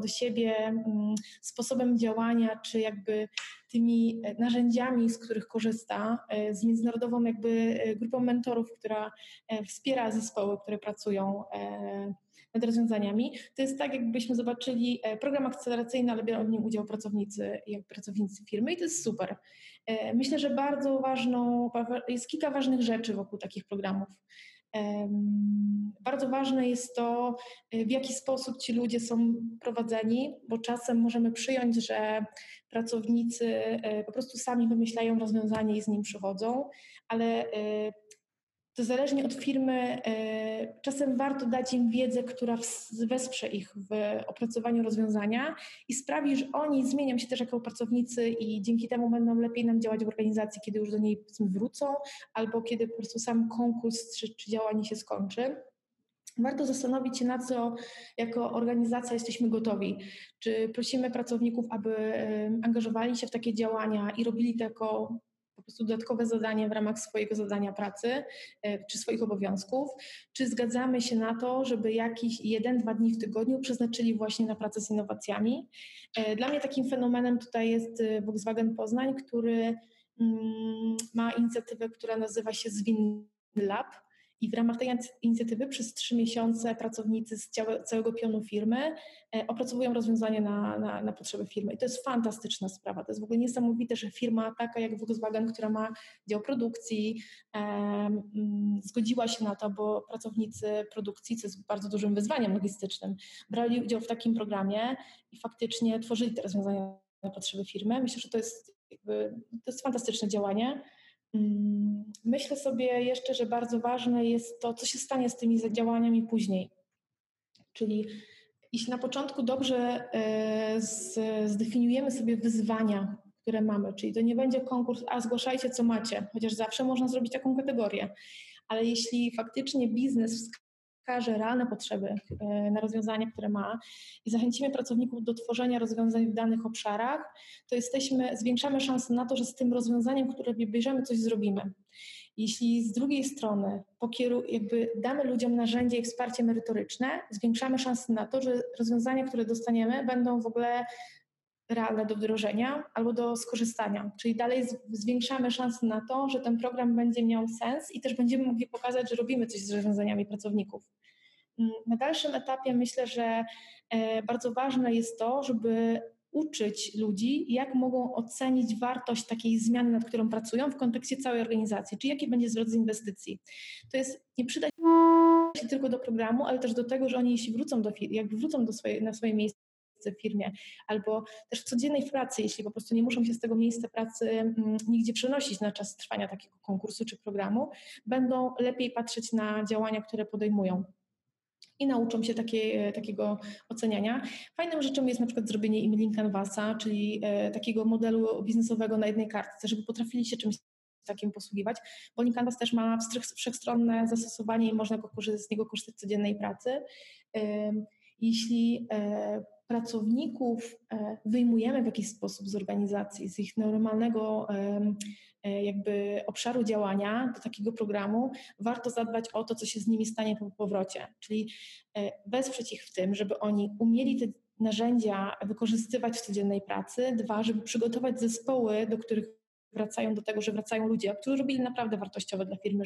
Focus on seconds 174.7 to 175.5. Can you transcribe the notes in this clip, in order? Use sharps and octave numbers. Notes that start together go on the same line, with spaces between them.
E4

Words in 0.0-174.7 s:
do siebie mm, sposobem działania, czy jakby tymi narzędziami, z których korzysta, z międzynarodową jakby grupą mentorów, która wspiera zespoły, które pracują nad rozwiązaniami. To jest tak, jakbyśmy zobaczyli e, program akceleracyjny, ale biorą w nim udział pracownicy, jak pracownicy firmy i to jest super. E, myślę, że bardzo ważną, jest kilka ważnych rzeczy wokół takich programów. Bardzo ważne jest to, e, w jaki sposób ci ludzie są prowadzeni, bo czasem możemy przyjąć, że pracownicy po prostu sami wymyślają rozwiązanie i z nim przychodzą, ale to zależnie od firmy, e, czasem warto dać im wiedzę, która wesprze ich w opracowaniu rozwiązania i sprawi, że oni zmienią się też jako pracownicy i dzięki temu będą lepiej nam działać w organizacji, kiedy już do niej wrócą, albo kiedy po prostu sam konkurs czy, czy działanie się skończy. Warto zastanowić się, na co jako organizacja jesteśmy gotowi. Czy prosimy pracowników, aby angażowali się w takie działania i robili to jako po prostu dodatkowe zadanie w ramach swojego zadania pracy e, czy swoich obowiązków, czy zgadzamy się na to, żeby jakiś jeden, dwa dni w tygodniu przeznaczyli właśnie na pracę z innowacjami. E, dla mnie takim fenomenem tutaj jest e, Volkswagen Poznań, który mm, ma inicjatywę, która nazywa się Zwin Lab i w ramach tej inicjatywy przez trzy miesiące pracownicy z całego pionu firmy e, opracowują rozwiązania na, na, na, potrzeby firmy. I to jest fantastyczna sprawa. To jest w ogóle niesamowite, że firma taka jak Volkswagen, która ma dział produkcji, um, zgodziła się na to, bo pracownicy produkcji, co jest bardzo dużym wyzwaniem logistycznym, brali udział w takim programie i faktycznie tworzyli te rozwiązania na potrzeby firmy. Myślę, że to jest, jakby, to jest fantastyczne działanie. Mm, myślę sobie jeszcze, że bardzo ważne jest to, co się stanie z tymi działaniami później. Czyli jeśli na początku dobrze e, zdefiniujemy sobie wyzwania, które mamy, czyli to nie będzie konkurs, a zgłaszajcie co macie, chociaż zawsze można zrobić taką kategorię, ale jeśli faktycznie biznes wskaże realne potrzeby e, na rozwiązania, które ma. I zachęcimy pracowników do tworzenia rozwiązań w danych obszarach, to jesteśmy, zwiększamy szanse na to, że z tym rozwiązaniem, które bierzemy, coś zrobimy. Jeśli z drugiej strony pokieru, jakby damy ludziom narzędzie i wsparcie merytoryczne, zwiększamy szanse na to, że rozwiązania, które dostaniemy, będą w ogóle realne do wdrożenia albo do skorzystania. Czyli dalej zwiększamy szanse na to, że ten program będzie miał sens i też będziemy mogli pokazać, że robimy coś z rozwiązaniami pracowników. Mm, na dalszym etapie myślę, że e, bardzo ważne jest to, żeby uczyć ludzi, jak mogą ocenić wartość takiej zmiany, nad którą pracują w kontekście całej organizacji, czy jaki będzie zwrot z inwestycji. To jest, nie przyda